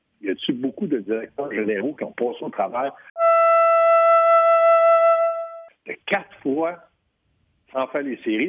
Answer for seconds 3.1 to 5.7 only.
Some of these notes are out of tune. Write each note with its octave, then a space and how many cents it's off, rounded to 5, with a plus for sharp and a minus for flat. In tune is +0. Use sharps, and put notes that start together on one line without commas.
E5 +15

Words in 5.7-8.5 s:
de quatre fois sans faire les séries?